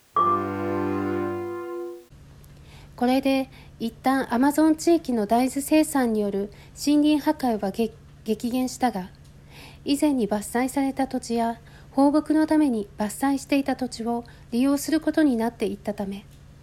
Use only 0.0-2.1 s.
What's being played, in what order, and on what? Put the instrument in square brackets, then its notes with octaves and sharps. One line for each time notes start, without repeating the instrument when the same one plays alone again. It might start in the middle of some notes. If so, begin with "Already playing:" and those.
[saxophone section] G2 [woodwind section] B3 F4 [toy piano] D6